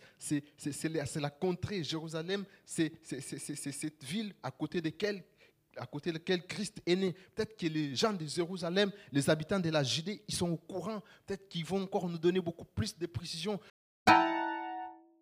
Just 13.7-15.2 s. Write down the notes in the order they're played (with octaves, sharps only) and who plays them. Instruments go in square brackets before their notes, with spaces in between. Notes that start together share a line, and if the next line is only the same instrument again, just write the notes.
[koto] E4 D#5 G5 [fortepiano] F#5 A5 A#5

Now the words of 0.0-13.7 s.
c'est la, contrée. Jérusalem, c'est cette ville à côté de laquelle à côté de laquelle Christ est né. Peut-être que les gens de Jérusalem, les habitants de la Judée, ils sont au courant. Peut-être qu'ils vont encore nous donner beaucoup plus de précisions.